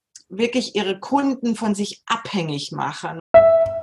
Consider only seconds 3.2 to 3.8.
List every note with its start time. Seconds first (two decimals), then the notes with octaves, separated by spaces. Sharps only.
3.34 E5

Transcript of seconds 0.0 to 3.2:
wirklich ihre Kunden von sich abhängig machen.